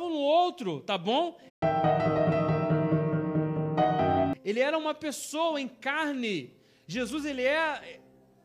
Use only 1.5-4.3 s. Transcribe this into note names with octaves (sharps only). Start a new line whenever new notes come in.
D#3 E5 G5
D#3 D#5 F#5
E5
D#3
D#5
D#3
E5
D#3 E5
D#3
D#3
D#3
D#3
D#3
D#3 D#5 F#5
F#2 E5 G5
E5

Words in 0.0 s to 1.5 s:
no outro, tá bom?